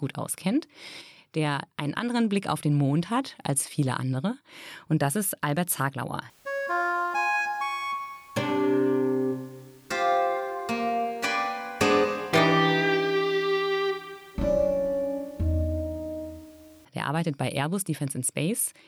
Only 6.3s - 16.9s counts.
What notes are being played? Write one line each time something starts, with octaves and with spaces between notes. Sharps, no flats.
C#5
F4
G#5
C#6
C3 D4
F4 G4 C5
A#3
B4 D5 G5 G#5 B5 C6
G#3 B3 D4 G#4 C5 D5
E3 D4 D#4 G4
F#3 C#4 D4 E4
E2 D#4